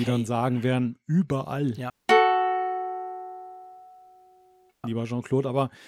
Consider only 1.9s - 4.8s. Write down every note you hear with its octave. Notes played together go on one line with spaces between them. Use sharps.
F#4 A4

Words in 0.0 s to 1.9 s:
die dann sagen werden, überall, ja.